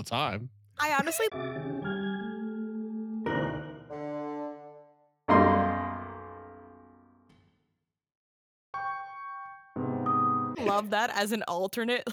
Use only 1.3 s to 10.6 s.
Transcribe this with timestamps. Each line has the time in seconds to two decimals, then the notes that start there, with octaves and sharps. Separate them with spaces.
1.32 C3 F#4 G#4 E5 D6 A6
1.56 D#3 C#4 G4
1.82 G3 G4 G#5 F6 G#6
2.21 A3
3.26 D2 B2 E3 D#4 A#4 C5 D5 F#6
3.90 D3
5.28 B1 F#2 G3 A#3 D#5 C6
8.74 G5 C#6 G6
9.76 G#2 C3 B3
10.06 D#6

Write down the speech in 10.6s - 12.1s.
love that as an alternate.